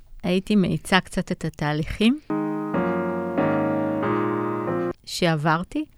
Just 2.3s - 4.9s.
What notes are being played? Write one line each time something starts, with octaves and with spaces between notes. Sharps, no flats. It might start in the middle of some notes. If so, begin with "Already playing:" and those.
Already playing: D#3 G#3 D#4
F#2 F3 A#3 C#4
G#2 D#3 A#3 C#4
A#2 G#3 D#4
A#2 F3 C4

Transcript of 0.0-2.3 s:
הייתי מאיצה קצת את התהליכים